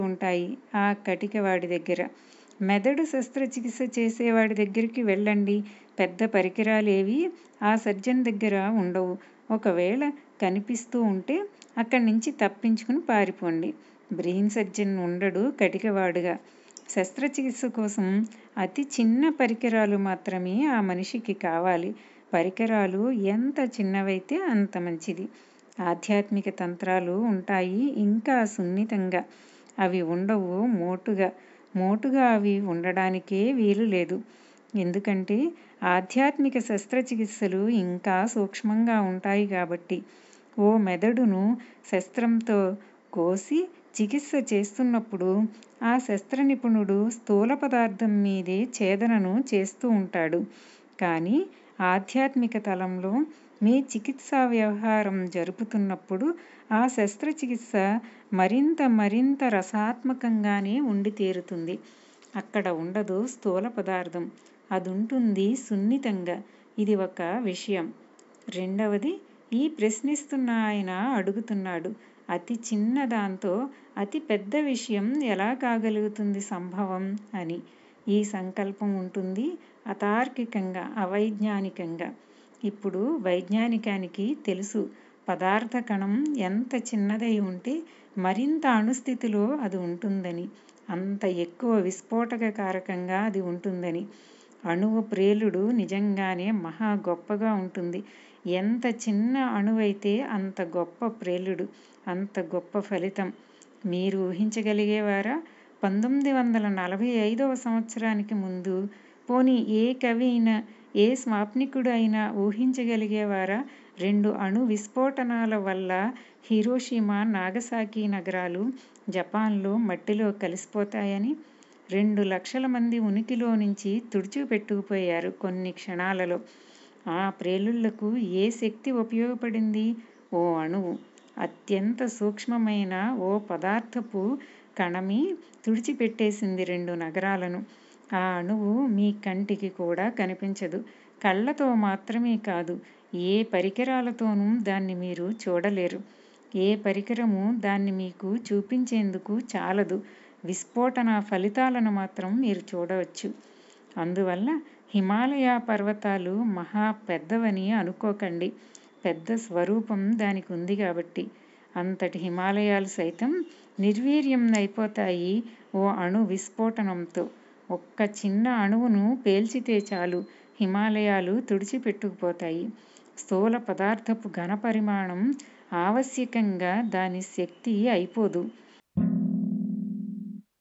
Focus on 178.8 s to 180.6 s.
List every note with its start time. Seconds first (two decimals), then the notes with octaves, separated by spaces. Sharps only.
178.97 F3 F#3 G#3 B3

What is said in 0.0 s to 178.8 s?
ఉంటాయి ఆ కటికవాడి దగ్గర. మెదడు శస్త్రచికిత్స చేసేవాడి దగ్గరికి వెళ్ళండి. పెద్ద పరికరాలేవీ ఆ సర్జన్ దగ్గర ఉండవు. ఒకవేళ కనిపిస్తూ ఉంటే అక్కడి నుంచి తప్పించుకుని పారిపోండి. బ్రెయిన్ సర్జన్ ఉండడు కటికవాడుగా. శస్త్రచికిత్స కోసం అతి చిన్న పరికరాలు మాత్రమే ఆ మనిషికి కావాలి. పరికరాలు ఎంత చిన్నవైతే అంత మంచిది. ఆధ్యాత్మిక తంత్రాలు ఉంటాయి ఇంకా సున్నితంగా. అవి ఉండవు మోటుగా. మోటుగా అవి ఉండడానికే వీలు లేదు. ఎందుకంటే ఆధ్యాత్మిక శస్త్రచికిత్సలు ఇంకా సూక్ష్మంగా ఉంటాయి కాబట్టి ఓ మెదడును శస్త్రంతో కోసి చికిత్స చేస్తున్నప్పుడు ఆ శస్త్ర నిపుణుడు స్థూల పదార్థం మీదే ఛేదనను చేస్తూ ఉంటాడు. కానీ ఆధ్యాత్మిక తలంలో మీ చికిత్సా వ్యవహారం జరుపుతున్నప్పుడు ఆ శస్త్రచికిత్స మరింత మరింత రసాత్మకంగానే ఉండి తీరుతుంది. అక్కడ ఉండదు స్థూల పదార్థం. అది ఉంటుంది సున్నితంగా. ఇది ఒక విషయం. రెండవది ఈ ప్రశ్నిస్తున్న ఆయన అడుగుతున్నాడు అతి చిన్న దాంతో అతి పెద్ద విషయం ఎలా కాగలుగుతుంది సంభవం అని. ఈ సంకల్పం ఉంటుంది అతార్కికంగా అవైజ్ఞానికంగా. ఇప్పుడు వైజ్ఞానికానికి తెలుసు పదార్థ కణం ఎంత చిన్నదై ఉంటే మరింత అణుస్థితిలో అది ఉంటుందని అంత ఎక్కువ విస్ఫోటక కారకంగా అది ఉంటుందని. అణువు ప్రేలుడు నిజంగానే మహా గొప్పగా ఉంటుంది. ఎంత చిన్న అణువైతే అంత గొప్ప ప్రేలుడు అంత గొప్ప ఫలితం. మీరు ఊహించగలిగేవారా? పంతొమ్మిది వందల నలభై ఐదవ సంవత్సరానికి ముందు పోనీ ఏ కవి అయినా ఏ స్వాప్నికుడు అయినా ఊహించగలిగేవారా? రెండు అణు విస్ఫోటనాల వల్ల హిరోషిమా నాగసాకి నగరాలు జపాన్లో మట్టిలో కలిసిపోతాయని రెండు లక్షల మంది ఉనికిలో నుంచి తుడిచిపెట్టుకుపోయారు కొన్ని క్షణాలలో. ఆ ప్రేలుళ్ళకు ఏ శక్తి ఉపయోగపడింది? ఓ అణువు అత్యంత సూక్ష్మమైన ఓ పదార్థపు కణమి తుడిచిపెట్టేసింది రెండు నగరాలను. ఆ అణువు మీ కంటికి కూడా కనిపించదు. కళ్ళతో మాత్రమే కాదు ఏ పరికరాలతోనూ దాన్ని మీరు చూడలేరు. ఏ పరికరము దాన్ని మీకు చూపించేందుకు చాలదు. విస్ఫోటన ఫలితాలను మాత్రం మీరు చూడవచ్చు. అందువల్ల హిమాలయ పర్వతాలు మహా పెద్దవని అనుకోకండి. పెద్ద స్వరూపం దానికి ఉంది కాబట్టి. అంతటి హిమాలయాలు సైతం నిర్వీర్యం అయిపోతాయి ఓ అణు విస్ఫోటనంతో. ఒక్క చిన్న అణువును పేల్చితే చాలు. హిమాలయాలు తుడిచిపెట్టుకుపోతాయి. స్థూల పదార్థపు ఘన పరిమాణం ఆవశ్యకంగా దాని శక్తి అయిపోదు.